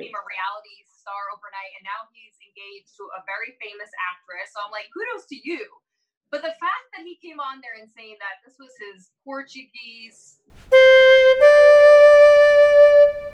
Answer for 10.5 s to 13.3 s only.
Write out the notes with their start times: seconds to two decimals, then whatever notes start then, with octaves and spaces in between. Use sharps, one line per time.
10.72 C5
11.40 D5